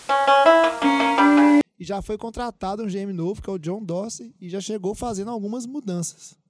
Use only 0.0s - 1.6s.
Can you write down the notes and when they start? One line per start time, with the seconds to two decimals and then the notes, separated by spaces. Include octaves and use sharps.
0.09 C#4
0.27 C#4
0.46 E4
0.64 A#3
0.82 A#3 C#4
1.00 A#3
1.18 G3 D4
1.37 C#3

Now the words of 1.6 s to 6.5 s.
E já foi contratado um GM novo, que é o John Dorsey, e já chegou fazendo algumas mudanças.